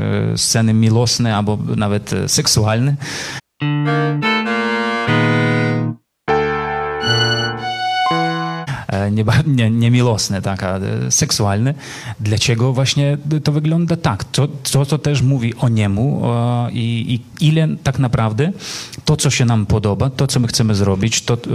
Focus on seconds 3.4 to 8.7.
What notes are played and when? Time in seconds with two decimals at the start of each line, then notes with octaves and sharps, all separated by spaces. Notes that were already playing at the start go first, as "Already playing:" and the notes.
3.62 D3
3.86 D#3 A#3
4.23 D#2 A3 A4
4.46 A#2 A#3
5.07 A#2 D#3 G#3 B3
6.28 D2 A4 G5
7.02 A#2 F#6
7.61 F#5
8.06 E3 C6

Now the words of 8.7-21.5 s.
nie, nie, nie milosne, tak, a seksualne. Dlaczego właśnie to wygląda tak. Co, co to też mówi o niemu i, i, ile tak naprawdę to, co się nam podoba, to, co my chcemy zrobić, to,